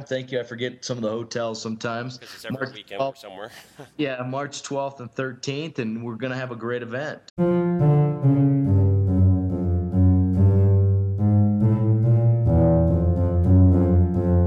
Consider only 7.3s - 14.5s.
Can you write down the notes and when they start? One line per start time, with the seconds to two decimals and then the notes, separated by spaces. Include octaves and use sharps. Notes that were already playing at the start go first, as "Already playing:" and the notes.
7.38 F3
7.80 D3
8.23 C#3
8.65 G2
9.07 F#2
9.50 F2
9.92 F#2
10.34 G2
11.19 G#2
11.61 A2
12.03 A#2
12.46 E2
12.88 F2
13.16 F2
13.44 F#2
13.72 F2
14.14 F2